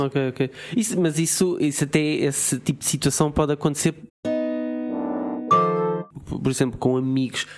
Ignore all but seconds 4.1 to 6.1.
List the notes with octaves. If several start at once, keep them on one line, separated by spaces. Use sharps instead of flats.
B3 D#4
F#2 A2 D4
D#3 F3 A4 C5 D6